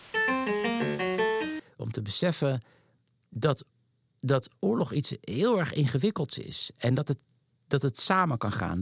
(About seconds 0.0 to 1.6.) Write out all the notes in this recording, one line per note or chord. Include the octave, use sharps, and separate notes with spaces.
A4
C4
G#3
A#3
D2
F#3
A3
D#4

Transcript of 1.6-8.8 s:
Om te beseffen dat, dat oorlog iets heel erg ingewikkelds is. En dat het, dat het samen kan gaan.